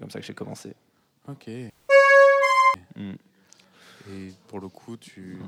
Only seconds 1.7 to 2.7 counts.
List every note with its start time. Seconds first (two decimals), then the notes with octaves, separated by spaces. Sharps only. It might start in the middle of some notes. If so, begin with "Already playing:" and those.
1.89 C#5
2.41 C6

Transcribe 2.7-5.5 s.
Mm. Et pour le coup, tu,